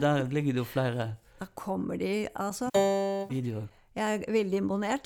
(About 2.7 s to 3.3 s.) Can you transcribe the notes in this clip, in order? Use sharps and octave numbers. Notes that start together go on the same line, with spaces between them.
G3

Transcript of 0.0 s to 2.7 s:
Der ligger det jo flere videoer. Da kommer de, altså.